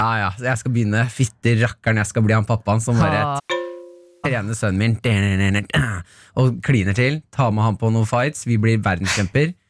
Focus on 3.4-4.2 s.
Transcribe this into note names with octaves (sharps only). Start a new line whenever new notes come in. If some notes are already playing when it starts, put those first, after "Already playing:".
F4 C5 C#5 B5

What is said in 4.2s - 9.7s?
trener sønnen min og kliner til. Ta med han på noen fights. Vi blir verdenskjemper.